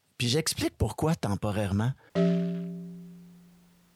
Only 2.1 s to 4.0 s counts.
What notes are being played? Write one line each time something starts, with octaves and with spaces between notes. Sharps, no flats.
F3 C#4 G4 E5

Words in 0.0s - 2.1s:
Puis j'explique pourquoi temporairement.